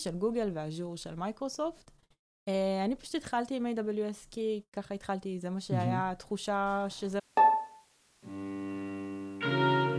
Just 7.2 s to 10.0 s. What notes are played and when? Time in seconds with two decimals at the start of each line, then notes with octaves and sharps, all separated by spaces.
7.37 A5
8.25 G2
9.43 C#3 E3 F#4 A#4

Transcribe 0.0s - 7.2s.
של גוגל ואז'ור של מייקרוסופט. אה, אני פשוט התחלתי עם AWS כי ככה התחלתי, זה מה שהיה תחושה שזה